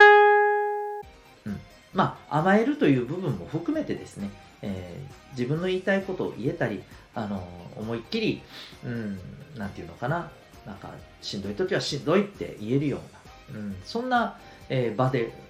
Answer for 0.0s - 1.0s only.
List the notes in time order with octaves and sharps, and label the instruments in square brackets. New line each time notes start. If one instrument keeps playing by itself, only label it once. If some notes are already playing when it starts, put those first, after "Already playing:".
Already playing: [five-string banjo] G#4